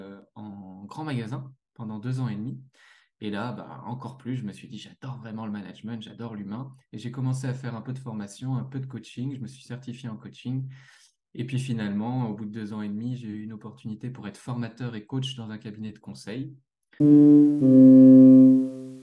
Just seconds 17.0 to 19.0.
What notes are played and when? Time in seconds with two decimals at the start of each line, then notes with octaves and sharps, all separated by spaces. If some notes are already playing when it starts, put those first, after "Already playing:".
Already playing: D3
17.61 C3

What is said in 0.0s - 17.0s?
en grand magasin pendant deux ans et demi. Et là, bah, encore plus, je me suis dit, j'adore vraiment le management, j'adore l'humain. Et j'ai commencé à faire un peu de formation, un peu de coaching. Je me suis certifié en coaching. Et puis finalement, au bout de deux ans et demi, j'ai eu une opportunité pour être formateur et coach dans un cabinet de conseil.